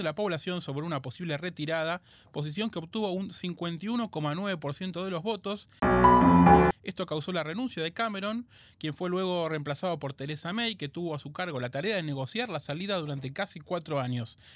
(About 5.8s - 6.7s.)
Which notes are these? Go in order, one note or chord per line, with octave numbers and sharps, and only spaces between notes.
B1
B5
F2
D2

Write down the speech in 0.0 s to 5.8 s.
de la población sobre una posible retirada, posición que obtuvo un 51,9% de los votos.